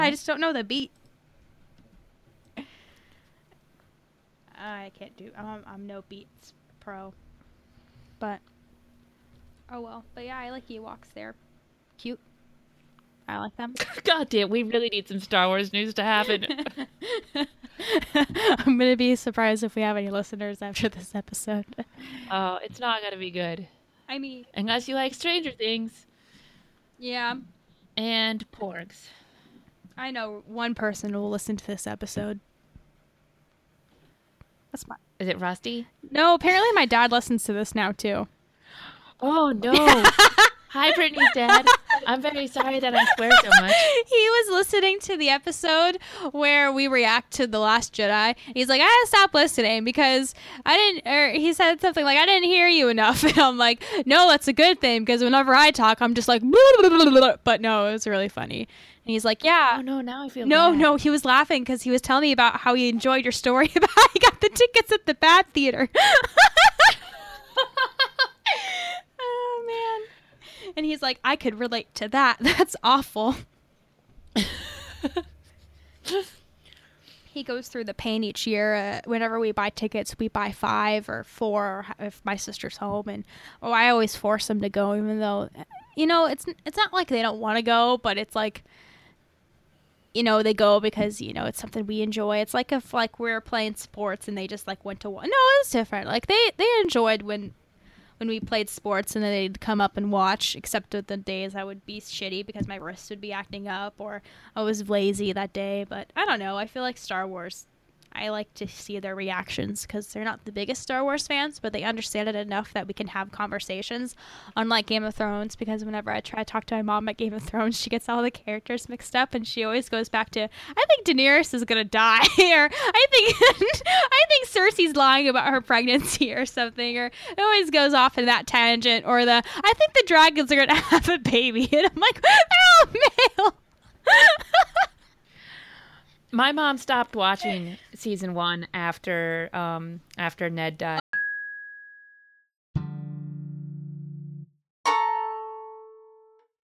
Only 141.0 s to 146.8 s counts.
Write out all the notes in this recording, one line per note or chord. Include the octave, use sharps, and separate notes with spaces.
G#6
D3 F3 G3
A4 A#5 C#6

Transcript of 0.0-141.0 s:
I just don't know the beat. I can't do. I'm, I'm no beats pro. But oh well. But yeah, I like Ewoks. They're cute. I like them. God damn, we really need some Star Wars news to happen. I'm gonna be surprised if we have any listeners after this episode. oh, it's not gonna be good I mean, unless you like Stranger Things yeah, and porgs. I know one person will listen to this episode. That's my. Is it Rusty? No, apparently my dad listens to this now too. Oh no. Hi, Brittani's dad. I'm very sorry that I swear so much. he was listening to the episode where we react to the Last Jedi. He's like, I had to stop listening because I didn't. Or he said something like, I didn't hear you enough. And I'm like, No, that's a good thing because whenever I talk, I'm just like, but no, it was really funny. And he's like, Yeah. Oh no, now I feel No, bad. no, he was laughing because he was telling me about how he enjoyed your story about how he got the tickets at the bad Theater. oh man! And he's like, I could relate to that. That's awful. he goes through the pain each year. Uh, whenever we buy tickets, we buy five or four if my sister's home, and oh, I always force them to go, even though, you know, it's it's not like they don't want to go, but it's like you know they go because you know it's something we enjoy it's like if like we're playing sports and they just like went to one no it's different like they they enjoyed when when we played sports and then they'd come up and watch except at the days i would be shitty because my wrist would be acting up or i was lazy that day but i don't know. I feel like star wars I like to see their reactions because they're not the biggest Star Wars fans, but they understand it enough that we can have conversations. Unlike Game of Thrones, because whenever I try to talk to my mom about Game of Thrones, she gets all the characters mixed up, and she always goes back to, "I think Daenerys is gonna die," or "I think I think Cersei's lying about her pregnancy," or something, or it always goes off in that tangent, or the, "I think the dragons are gonna have a baby," and I'm like, "They're all male." My mom stopped watching season one after um after Ned died.